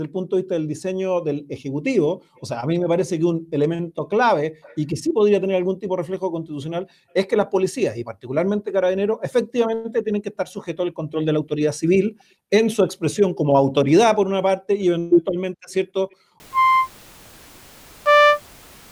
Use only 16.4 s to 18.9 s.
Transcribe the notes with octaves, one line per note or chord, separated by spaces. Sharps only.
C6
D5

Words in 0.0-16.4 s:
el punto de vista del diseño del Ejecutivo, o sea, a mí me parece que un elemento clave y que sí podría tener algún tipo de reflejo constitucional es que las policías, y particularmente carabineros, efectivamente tienen que estar sujetos al control de la autoridad civil en su expresión como autoridad, por una parte, y eventualmente, ¿cierto?,